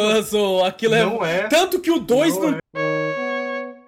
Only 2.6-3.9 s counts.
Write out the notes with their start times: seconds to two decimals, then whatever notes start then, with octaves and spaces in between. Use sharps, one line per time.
2.76 D#3 C#5
3.16 B3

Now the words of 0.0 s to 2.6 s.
fã, Zô. Aquilo é. Não é. Tanto que o 2 não, Não é.